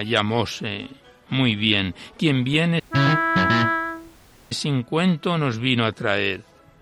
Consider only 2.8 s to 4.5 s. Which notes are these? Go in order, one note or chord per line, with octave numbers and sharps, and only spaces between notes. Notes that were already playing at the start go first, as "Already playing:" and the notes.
C#3 E4
D#3
F#2
A#2